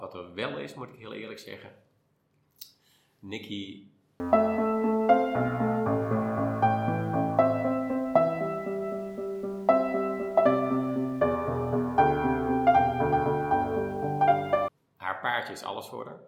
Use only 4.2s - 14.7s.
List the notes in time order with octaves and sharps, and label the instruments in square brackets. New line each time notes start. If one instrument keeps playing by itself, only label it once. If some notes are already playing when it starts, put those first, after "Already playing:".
Already playing: [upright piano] F2
A3 E5
A3
A3
C4 F5
B1
A3
A1
A2
A1
A2 G5
E3
A1
C4 E5
C4
C4
E3 E5
G3
G3
G3
G3
G3
C4 E5
G3
G3
E5
C3 D5
C3
C3
E2 D5
E1
E2
D2 G5
C3
C3
F5
E1 G5
D2
G5
D2
G1 G5
G3
D3
G5
G2 F5
D5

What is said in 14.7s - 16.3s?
haar paardje is alles voor haar.